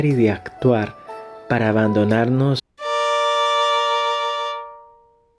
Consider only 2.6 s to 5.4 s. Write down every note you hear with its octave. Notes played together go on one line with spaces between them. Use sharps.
A#4 D5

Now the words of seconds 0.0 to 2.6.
y de actuar para abandonarnos